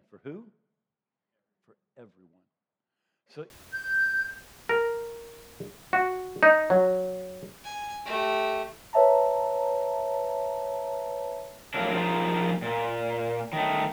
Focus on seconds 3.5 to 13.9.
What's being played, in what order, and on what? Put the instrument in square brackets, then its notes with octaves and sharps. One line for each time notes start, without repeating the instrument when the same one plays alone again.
[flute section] G6
[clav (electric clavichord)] A#4
F#4
D#4
F#3
[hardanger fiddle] G#5
A3 G4
[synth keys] B4 C#5 E5 A5 A#5
[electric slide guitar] F2 A2 F#3 A#3 D4
F3 A#3 D#4 F4 G#4 C5
A#2
D#3 A3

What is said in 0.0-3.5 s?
For who? For everyone. So